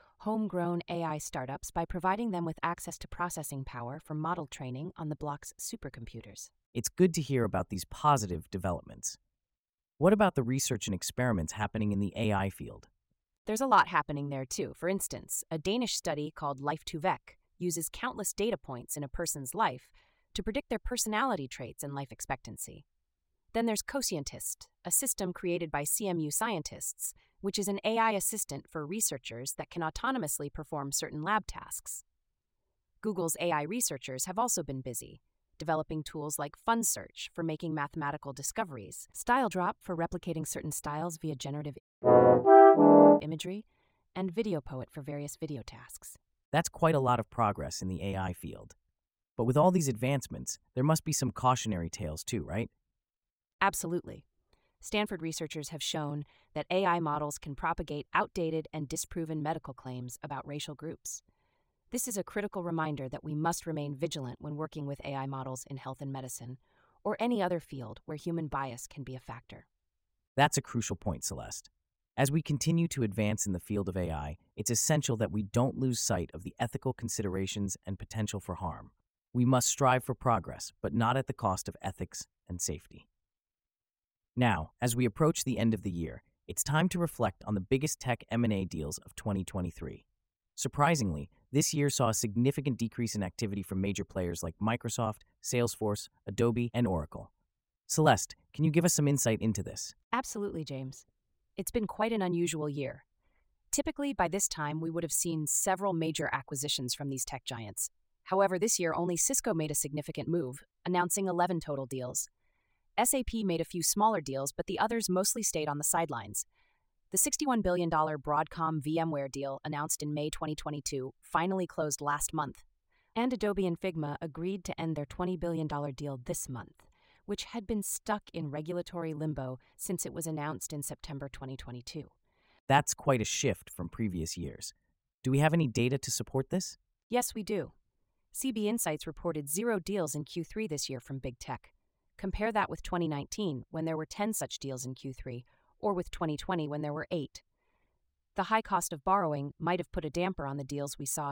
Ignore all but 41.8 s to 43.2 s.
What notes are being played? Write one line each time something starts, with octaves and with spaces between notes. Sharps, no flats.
F2 G#2 B2
E4 G4
E3 G#3 A#3 D4